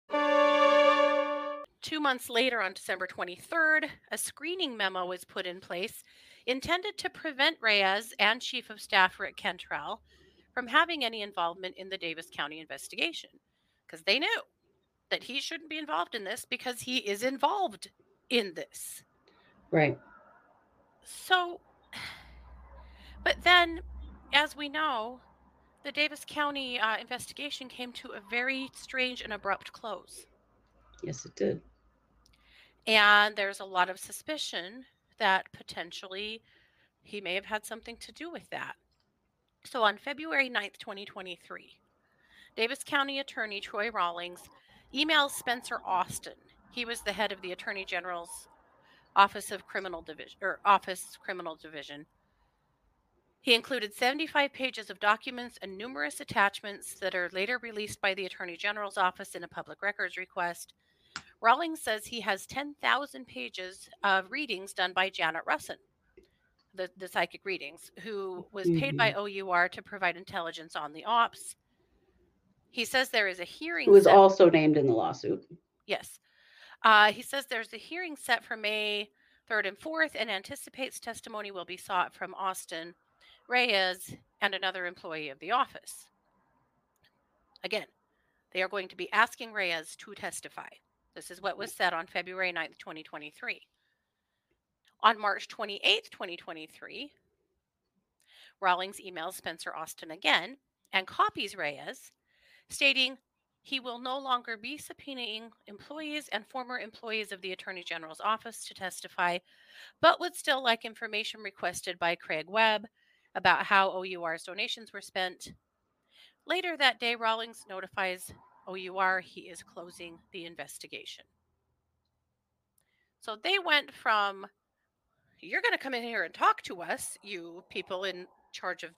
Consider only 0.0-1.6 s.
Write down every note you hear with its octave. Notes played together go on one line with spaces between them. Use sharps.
D4 C#5 D5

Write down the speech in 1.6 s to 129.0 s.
two months later, on December 23rd, a screening memo was put in place intended to prevent Reyes and Chief of Staff Rick Cantrell from having any involvement in the Davis County investigation because they knew that he shouldn't be involved in this because he is involved in this. Right. So but then, as we know, the Davis County uh, investigation came to a very strange and abrupt close. Yes, it did. And there's a lot of suspicion that potentially he may have had something to do with that. So on February 9th, 2023, Davis County Attorney Troy Rawlings emails Spencer Austin. He was the head of the Attorney General's Office of Criminal Division or Office Criminal Division. He included 75 pages of documents and numerous attachments that are later released by the Attorney General's office in a public records request. Rawlings says he has 10,000 pages of readings done by Janet Russon, the, the psychic readings, who was paid by Mm-hmm. OUR to provide intelligence on the ops. He says there is a hearing. Who was set- also named in the lawsuit. Yes. Uh, he says there's a hearing set for May 3rd and 4th and anticipates testimony will be sought from Austin Reyes and another employee of the office. Again, they are going to be asking Reyes to testify. This is what was said on February 9th, 2023. On March 28th, 2023, Rawlings emails Spencer Austin again and copies Reyes, stating he will no longer be subpoenaing employees and former employees of the Attorney General's office to testify, but would still like information requested by Craig Webb about how OUR's donations were spent. Later that day, Rawlings notifies OUR he is closing the investigation. So they went from, you're going to come in here and talk to us, you people in charge of